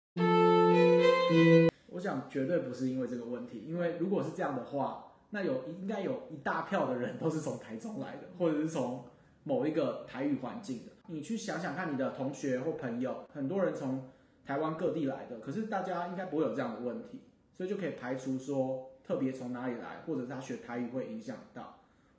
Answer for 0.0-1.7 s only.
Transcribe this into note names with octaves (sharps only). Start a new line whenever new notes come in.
F3 A4
B4
C5
E3 B4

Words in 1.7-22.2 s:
我想绝对不是因为这个问题，因为如果是这样的话，那有应该有一大票的人都是从台中来的，或者是从某一个台语环境的。你去想想看，你的同学或朋友，很多人从台湾各地来的，可是大家应该不会有这样的问题，所以就可以排除说。特别从哪里来，或者是他学台语会影响到，